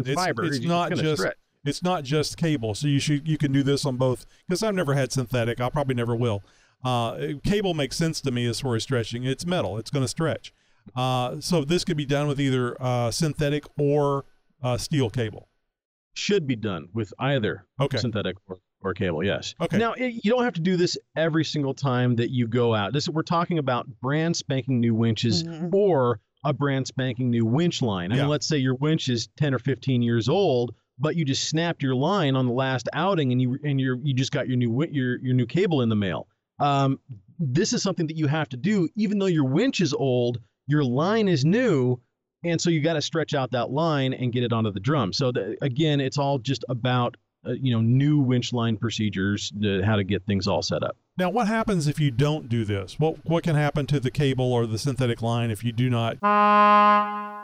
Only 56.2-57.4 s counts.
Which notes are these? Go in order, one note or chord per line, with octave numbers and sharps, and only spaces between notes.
G#3